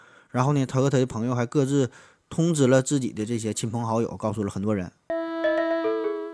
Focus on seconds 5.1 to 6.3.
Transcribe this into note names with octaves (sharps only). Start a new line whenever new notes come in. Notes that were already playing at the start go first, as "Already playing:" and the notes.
Already playing: E4 E5
D#5
E5
E5
A4
G#4